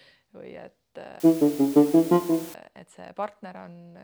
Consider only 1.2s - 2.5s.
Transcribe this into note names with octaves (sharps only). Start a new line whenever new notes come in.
E3
D3
C#3
D3
E3
F3
E3